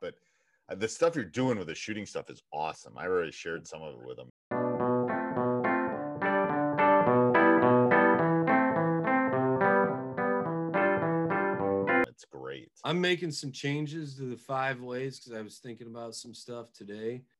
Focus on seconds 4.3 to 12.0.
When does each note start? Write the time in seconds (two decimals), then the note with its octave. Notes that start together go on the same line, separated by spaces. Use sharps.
4.51 B2 A3 D4
4.80 B2
5.08 A3 C4 F4
5.37 B2
5.64 A3 C4 F4
5.93 D3
6.22 G3 D4 A4 D5
6.49 D3
6.78 G3 D4 A4 D5
7.07 B2
7.34 G3 B3 E4 A4
7.62 B2
7.91 G3 B3 E4 A4
8.19 E3
8.47 A3 C4
8.76 E3
9.04 A3 C4
9.33 C3
9.61 G3 B3
9.89 C3
10.17 G3 B3
10.46 E3
10.74 G3 D4 F4 A4
11.02 E3
11.30 G3 D4 F4 A4
11.60 G2
11.87 C4 F4 B4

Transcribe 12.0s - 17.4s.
It's great. I'm making some changes to the five ways because I was thinking about some stuff today.